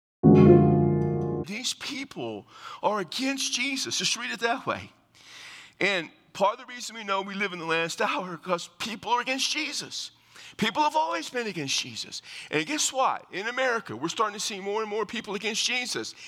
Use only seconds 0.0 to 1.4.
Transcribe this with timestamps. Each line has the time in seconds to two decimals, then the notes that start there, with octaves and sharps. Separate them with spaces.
0.23 F#2 D3 F3 G#3 F#4
0.46 F4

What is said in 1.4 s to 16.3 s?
these people are against Jesus. Just read it that way. And part of the reason we know we live in the last hour because people are against Jesus. People have always been against Jesus. And guess what? In America, we're starting to see more and more people against Jesus.